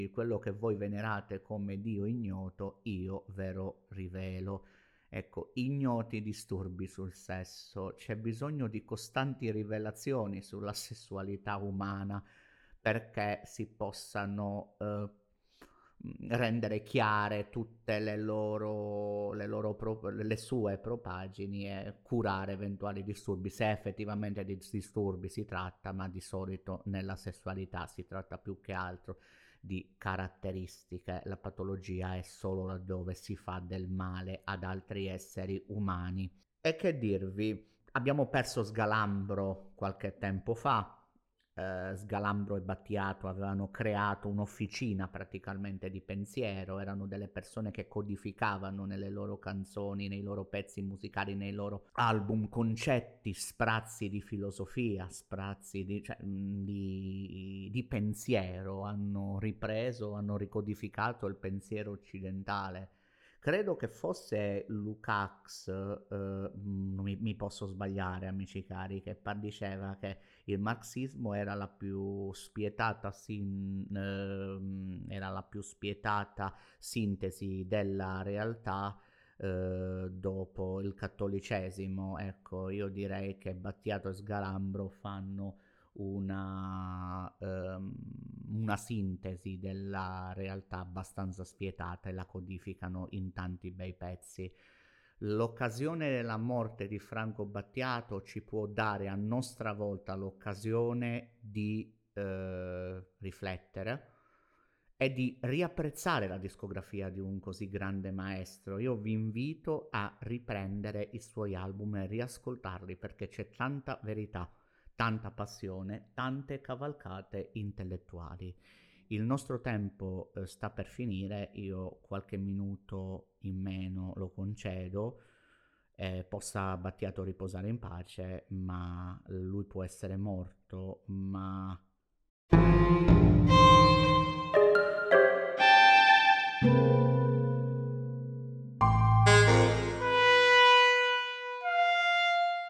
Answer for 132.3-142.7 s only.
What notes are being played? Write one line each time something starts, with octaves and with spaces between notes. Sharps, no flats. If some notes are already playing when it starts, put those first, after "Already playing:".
G#1 E3 F3
A#1 E2 G2
D#3 C5
G#4 D5 D#5
F6
G4 C5 C#5 E5
G5 A5
C3 G#3 A#3 C4 B4
A1 A2 G5 C6 D6
G#3
F2 A#4
B4
F5